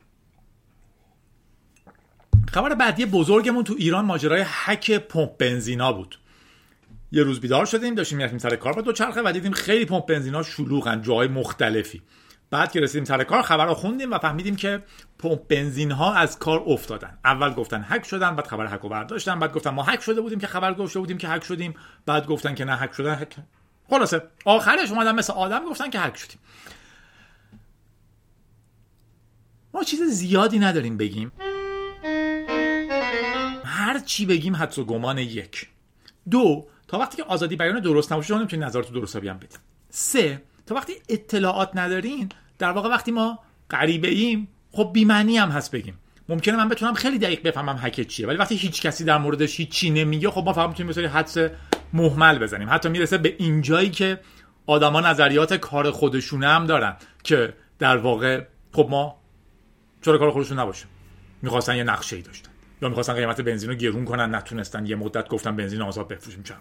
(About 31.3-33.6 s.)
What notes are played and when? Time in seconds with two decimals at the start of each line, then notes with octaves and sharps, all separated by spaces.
31.40 G4
32.04 D#4
32.48 A#3 C4 D#4
32.90 C#4
33.01 B3
33.11 A#3
33.22 B3
33.33 C4